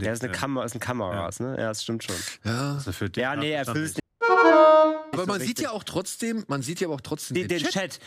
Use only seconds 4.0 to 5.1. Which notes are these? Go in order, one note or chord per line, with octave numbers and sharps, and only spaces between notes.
A#4
F#4
A#4
E4
D#4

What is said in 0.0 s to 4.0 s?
Ja, ist eine den- Kamera, ist ein Kameras, ne? Ja, das stimmt schon. Ja. Also für den Ja, nee, er füllt's nicht.